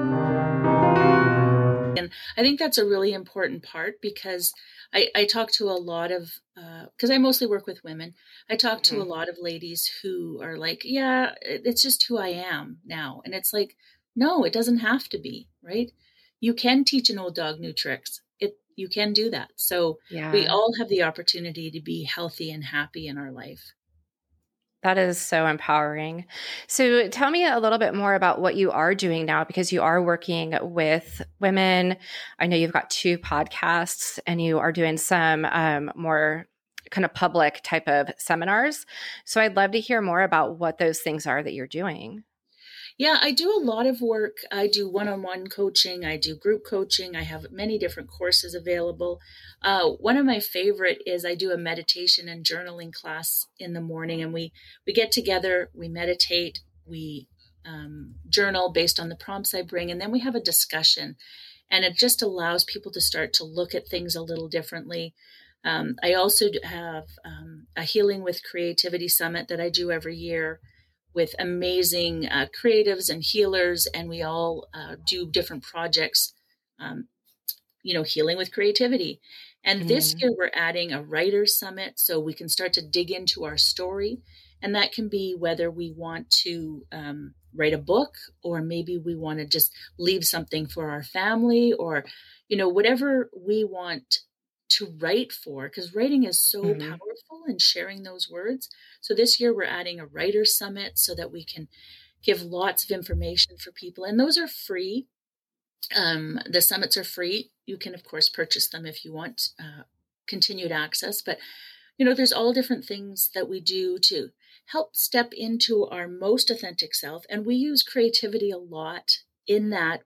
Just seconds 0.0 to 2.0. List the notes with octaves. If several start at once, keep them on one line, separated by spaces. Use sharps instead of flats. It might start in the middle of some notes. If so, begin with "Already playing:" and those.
Already playing: C3 D4
D#3
D#3
C3
E3 D#4
E3 F4
F#4
C3 F4
B2
B2
B2
B2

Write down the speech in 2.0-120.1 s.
And I think that's a really important part because I, I talk to a lot of, because uh, I mostly work with women, I talk mm-hmm. to a mm-hmm. lot of ladies who are like, yeah, it's just who I am now. And it's like, no, it doesn't have to be, right? You can teach an old dog new tricks. It You can do that. So yeah. we all have the opportunity to be healthy and happy in our life. That is so empowering. So, tell me a little bit more about what you are doing now because you are working with women. I know you've got two podcasts and you are doing some um, more kind of public type of seminars. So, I'd love to hear more about what those things are that you're doing. Yeah, I do a lot of work. I do one on one coaching, I do group coaching, I have many different courses available. Uh, one of my favorite is I do a meditation and journaling class in the morning, and we, we get together, we meditate, we um, journal based on the prompts I bring, and then we have a discussion. And it just allows people to start to look at things a little differently. Um, I also have um, a Healing with Creativity Summit that I do every year with amazing uh, creatives and healers, and we all uh, do different projects, um, you know, healing with creativity. And mm. this year we're adding a writer's summit so we can start to dig into our story. And that can be whether we want to um, write a book or maybe we want to just leave something for our family or, you know, whatever we want to write for because writing is so mm-hmm. powerful and sharing those words. So this year we're adding a writer summit so that we can give lots of information for people and those are free. Um, the summits are free. You can of course purchase them if you want uh, continued access, but you know there's all different things that we do to help step into our most authentic self and we use creativity a lot in that